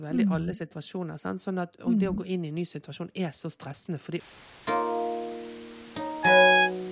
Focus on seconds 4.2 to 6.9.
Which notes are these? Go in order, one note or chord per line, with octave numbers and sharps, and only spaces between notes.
A#3 D#4 F4
D#4
F#3 B4 G#5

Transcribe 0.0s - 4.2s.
veldig alle situasjoner. Sant? Sånn at, og det å gå inn i en ny situasjon er så stressende, fordi